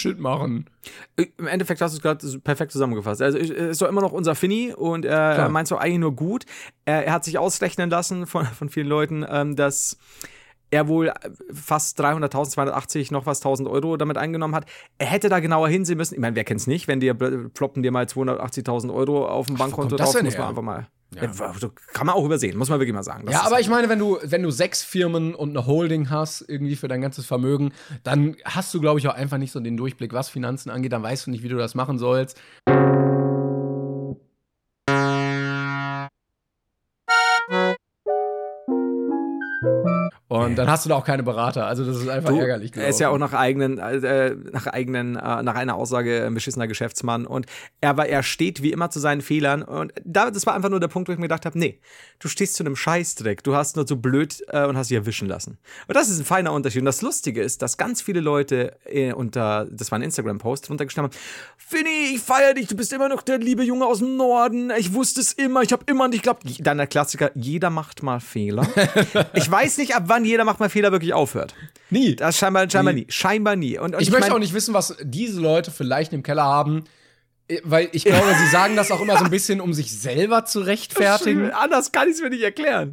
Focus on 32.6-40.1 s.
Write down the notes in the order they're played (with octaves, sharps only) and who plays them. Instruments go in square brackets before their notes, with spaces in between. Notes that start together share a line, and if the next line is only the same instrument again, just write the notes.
[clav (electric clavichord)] C#3 C4 F#4
[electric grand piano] C#3
[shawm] A#4 [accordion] F#5 F6
[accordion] F#3 [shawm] B4
[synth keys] G#4 D5 F#5
C4 F4 A#4
C#4 E4 G#5
F#6 G6
B2 E4 A#4 C5
F3 D5 D#5 D6 E6 D7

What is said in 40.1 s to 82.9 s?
Und dann hast du da auch keine Berater. Also das ist einfach du, ärgerlich. Er ist ja auch nach eigenen, äh, nach eigenen, äh, nach einer Aussage ein beschissener Geschäftsmann. Und er war, er steht wie immer zu seinen Fehlern. Und da, das war einfach nur der Punkt, wo ich mir gedacht habe, nee, du stehst zu einem Scheißdreck. Du hast nur so blöd äh, und hast dich erwischen lassen. Und das ist ein feiner Unterschied. Und das Lustige ist, dass ganz viele Leute äh, unter, das war ein Instagram-Post, runtergeschrieben haben, Finny, ich feier dich, du bist immer noch der liebe Junge aus dem Norden. Ich wusste es immer, ich habe immer an dich geglaubt. Dann der Klassiker, jeder macht mal Fehler. ich weiß nicht, ab wann wann jeder macht mal Fehler wirklich aufhört. Nie. Das scheinbar, scheinbar nie. nie. Scheinbar nie. Und, und ich, ich, möchte mein, auch nicht wissen, was diese Leute vielleicht im Keller haben. Äh, weil ich glaube, sie sagen das auch immer so ein bisschen, um sich selber zu rechtfertigen. Anders kann ich es mir nicht erklären.